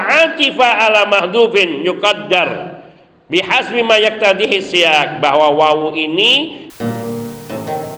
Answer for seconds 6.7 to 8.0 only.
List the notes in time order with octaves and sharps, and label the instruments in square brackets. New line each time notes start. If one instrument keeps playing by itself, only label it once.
[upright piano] D2 D3 G3 A#3 [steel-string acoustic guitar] A#2
[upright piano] D2 C3 E3 A3 C#4 [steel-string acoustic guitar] A2
[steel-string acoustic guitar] D#3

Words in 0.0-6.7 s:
atifa ala mahdufin yuqaddar bihasbi ma yaktadihi siyak bahwa wawu ini